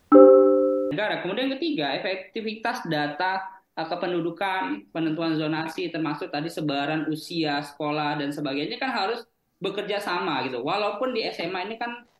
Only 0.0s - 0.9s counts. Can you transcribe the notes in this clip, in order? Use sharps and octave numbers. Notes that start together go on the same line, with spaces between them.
D4 G4 C5 E6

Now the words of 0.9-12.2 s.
negara. Kemudian ketiga, efektivitas data kependudukan, penentuan zonasi, termasuk tadi sebaran usia sekolah dan sebagainya kan harus bekerja sama gitu. Walaupun di SMA ini kan